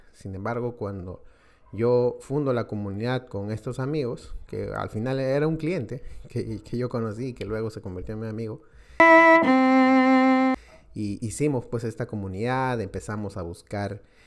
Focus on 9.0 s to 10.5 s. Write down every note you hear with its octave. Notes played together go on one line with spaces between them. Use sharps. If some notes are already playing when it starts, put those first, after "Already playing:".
Already playing: E4
C4